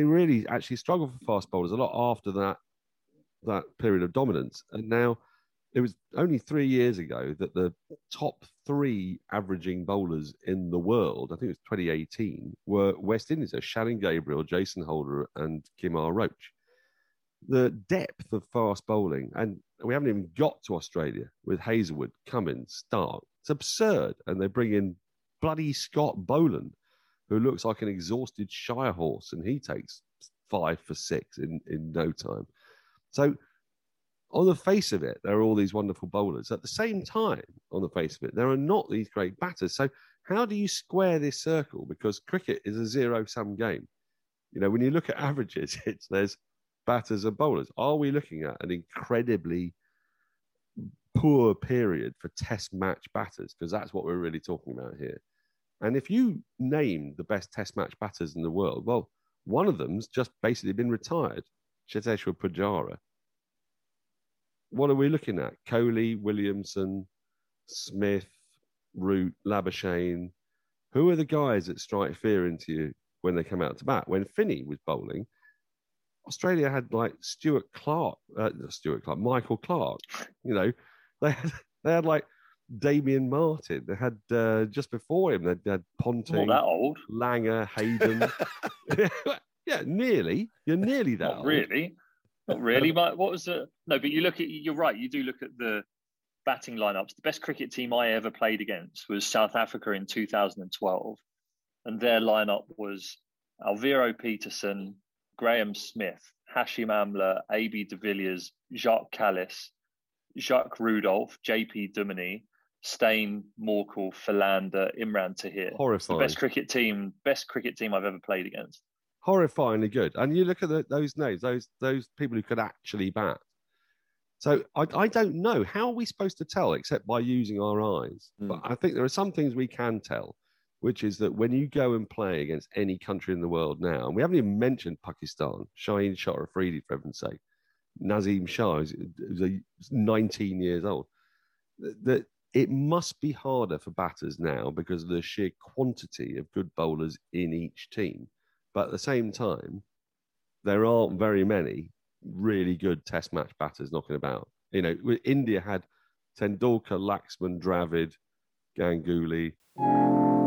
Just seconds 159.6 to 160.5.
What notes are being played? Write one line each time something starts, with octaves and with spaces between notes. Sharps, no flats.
C3 F3 A3 D4 G#5